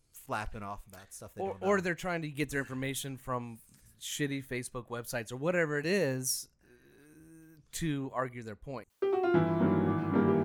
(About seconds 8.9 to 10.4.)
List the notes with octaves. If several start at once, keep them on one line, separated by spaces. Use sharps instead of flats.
G4
F#4
F4
G1 E3 E4
G2 D#3 F#3 A#3
G#1
G2 D#3 G3 A#3
G4